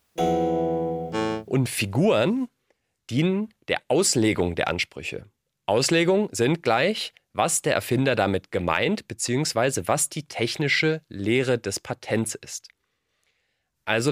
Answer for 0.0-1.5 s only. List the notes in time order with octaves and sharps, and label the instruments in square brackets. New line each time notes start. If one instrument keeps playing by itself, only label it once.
[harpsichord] E2 F3 C4 [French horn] E3 [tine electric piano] B4 F#5
[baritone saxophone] A2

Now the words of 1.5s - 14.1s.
und Figuren dienen der Auslegung der Ansprüche. Auslegung sind gleich, was der Erfinder damit gemeint, beziehungsweise was die technische Lehre des Patents ist. Also